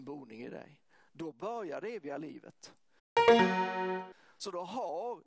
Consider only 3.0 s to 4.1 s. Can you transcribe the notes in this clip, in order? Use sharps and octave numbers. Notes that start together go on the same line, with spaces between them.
A#4
A#3
F#3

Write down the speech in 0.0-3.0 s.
boning i dig. Då börjar det eviga livet.